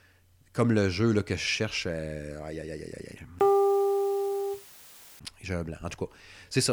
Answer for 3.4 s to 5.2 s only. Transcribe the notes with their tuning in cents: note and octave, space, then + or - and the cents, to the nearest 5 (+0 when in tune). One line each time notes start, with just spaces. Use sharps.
G4 +25